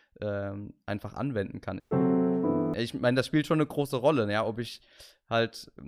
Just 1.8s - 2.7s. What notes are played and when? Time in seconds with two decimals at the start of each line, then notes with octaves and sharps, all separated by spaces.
1.91 C3 F#3 C4 A4
2.43 G2 E3 B3 E4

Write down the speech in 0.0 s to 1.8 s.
ähm, einfach anwenden kann.